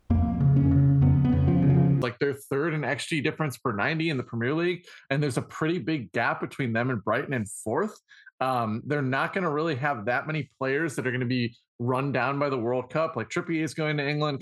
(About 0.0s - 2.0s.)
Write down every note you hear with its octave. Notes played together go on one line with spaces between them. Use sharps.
F2 A#3
C#3
C#4
C#3
F2 B3
B3
C#3
F3
C#3
F3